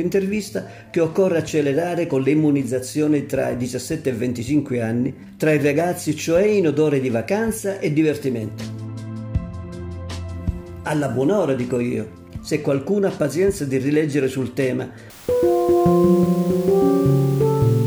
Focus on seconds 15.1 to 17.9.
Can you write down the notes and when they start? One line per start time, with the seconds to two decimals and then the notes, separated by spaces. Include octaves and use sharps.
15.29 B4
15.43 F4
15.69 F4
15.86 F3
16.04 F#3
16.23 F3
16.50 F#4
16.68 G4
16.82 C#4
17.06 C#3
17.41 A4
17.62 A#2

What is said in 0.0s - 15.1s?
intervista che occorre accelerare con le immunizzazioni tra i 17 e i 25 anni tra i ragazzi, cioè in odore di vacanza e divertimento. Alla buona ora, dico io, se qualcuno ha pazienza di rileggere sul tema